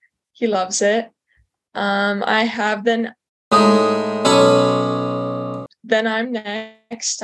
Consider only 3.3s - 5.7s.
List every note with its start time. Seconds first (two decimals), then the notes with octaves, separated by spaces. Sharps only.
3.52 A2 G#3 D#4 G#4
4.25 B1 C#4 A4 G#5 B5 C#6